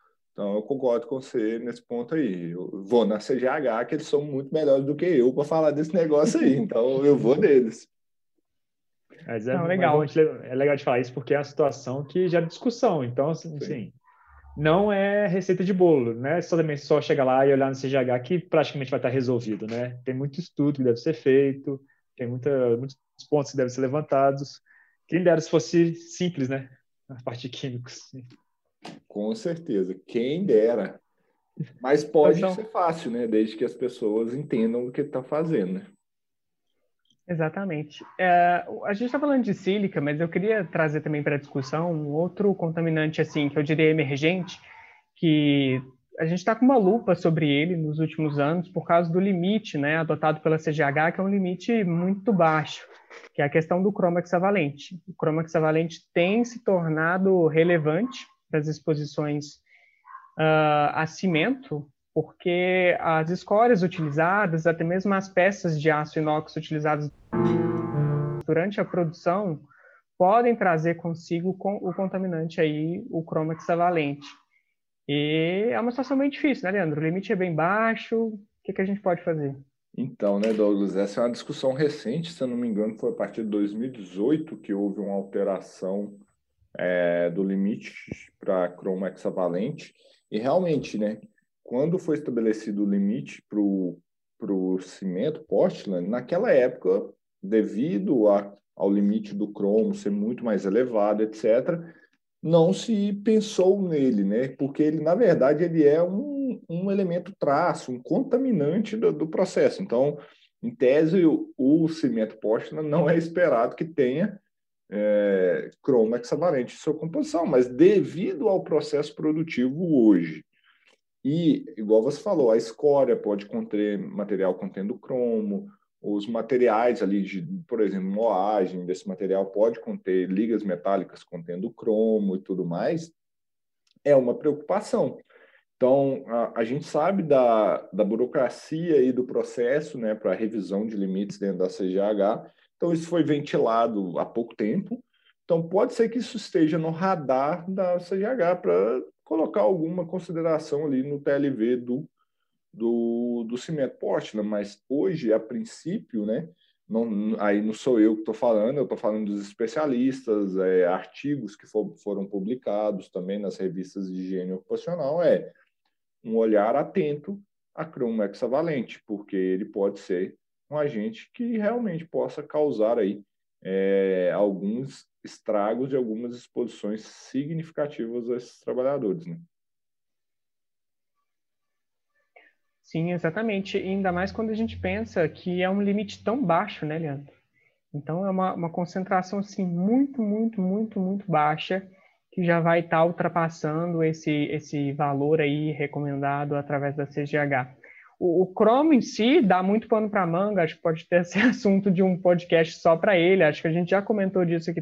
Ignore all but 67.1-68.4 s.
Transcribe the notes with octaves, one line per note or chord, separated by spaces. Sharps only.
A#2 E3 F3 A3
D3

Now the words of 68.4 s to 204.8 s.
durante a produção, podem trazer consigo o contaminante aí, o cromo hexavalente. E é uma situação bem difícil, né, Leandro? O limite é bem baixo, o que, que a gente pode fazer? Então, né, Douglas, essa é uma discussão recente, se eu não me engano, foi a partir de 2018 que houve uma alteração é, do limite para cromo hexavalente, e realmente, né, quando foi estabelecido o limite para o cimento Portland, naquela época, devido a, ao limite do cromo ser muito mais elevado, etc., não se pensou nele, né? Porque ele, na verdade, ele é um, um elemento traço, um contaminante do, do processo. Então, em tese, o, o cimento Portland não é esperado que tenha é, cromo hexavalente em sua composição, mas devido ao processo produtivo hoje, e, igual você falou, a escória pode conter material contendo cromo, os materiais ali, de, por exemplo, moagem desse material pode conter ligas metálicas contendo cromo e tudo mais, é uma preocupação. Então, a, a gente sabe da, da burocracia e do processo né, para revisão de limites dentro da CGH, então isso foi ventilado há pouco tempo, então pode ser que isso esteja no radar da CGH para colocar alguma consideração ali no TLV do, do, do cimento Portland, mas hoje, a princípio, né, não, aí não sou eu que estou falando, eu estou falando dos especialistas, é, artigos que for, foram publicados também nas revistas de higiene ocupacional, é um olhar atento a cromo hexavalente, porque ele pode ser um agente que realmente possa causar aí é, alguns estragos de algumas exposições significativas a esses trabalhadores, né? Sim, exatamente. E ainda mais quando a gente pensa que é um limite tão baixo, né, Leandro? Então é uma, uma concentração assim muito, muito, muito, muito baixa que já vai estar ultrapassando esse, esse valor aí recomendado através da CGH. O, o Chrome em si dá muito pano para manga, acho que pode ter esse assunto de um podcast só para ele, acho que a gente já comentou disso aqui